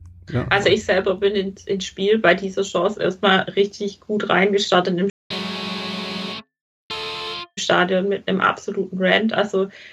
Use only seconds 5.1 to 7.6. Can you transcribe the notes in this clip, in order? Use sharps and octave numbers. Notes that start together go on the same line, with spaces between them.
F#3 G#3 A3 C#4
F4 A4 D#5